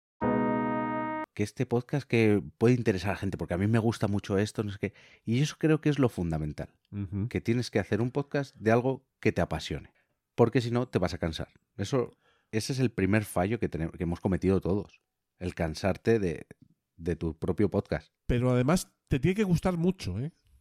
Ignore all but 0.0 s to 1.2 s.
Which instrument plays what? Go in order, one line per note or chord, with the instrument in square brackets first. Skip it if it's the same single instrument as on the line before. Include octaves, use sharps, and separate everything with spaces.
[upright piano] C#2 B2 G#3 B3 [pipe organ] D#4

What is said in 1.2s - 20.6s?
que este podcast que puede interesar a gente, porque a mí me gusta mucho esto, no sé qué. Y eso creo que es lo fundamental, que tienes que hacer un podcast de algo que te apasione, porque si no, te vas a cansar. Eso, ese es el primer fallo que, tenemos, que hemos cometido todos, el cansarte de, de tu propio podcast. pero además te tiene que gustar mucho, ¿eh?